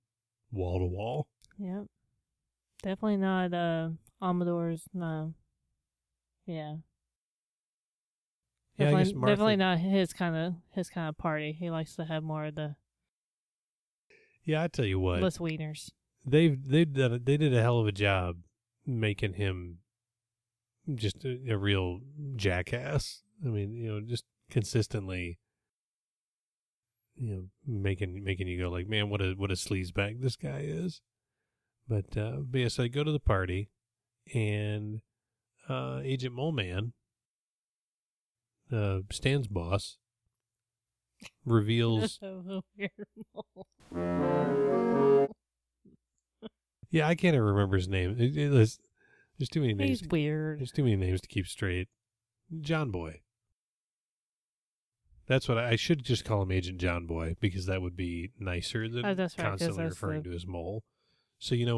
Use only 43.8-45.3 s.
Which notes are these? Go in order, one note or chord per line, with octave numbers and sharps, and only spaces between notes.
F2
D3 F3
C#3
F#3 A#3
C#3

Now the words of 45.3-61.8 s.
Yeah, I can't even remember his name. It- it- there's, there's too many names. He's weird. There's too many names to keep straight. John Boy. That's what I, I should just call him Agent John Boy because that would be nicer than Oh, that's constantly referring the- to his mole. So you know